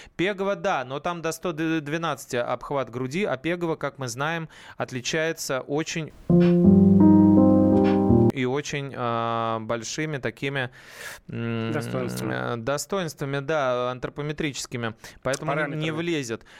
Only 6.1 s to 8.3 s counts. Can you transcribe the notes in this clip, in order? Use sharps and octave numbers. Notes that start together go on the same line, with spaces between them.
F3
G2
D#4
C4
G3
A#2